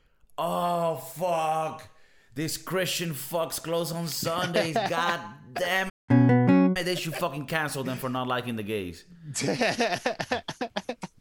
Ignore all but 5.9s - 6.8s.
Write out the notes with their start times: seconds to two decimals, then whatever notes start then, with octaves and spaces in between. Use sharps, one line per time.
6.10 B2 C#4
6.29 B3
6.47 F#3 C#4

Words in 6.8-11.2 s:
it! They should fucking cancel them for not liking the gays.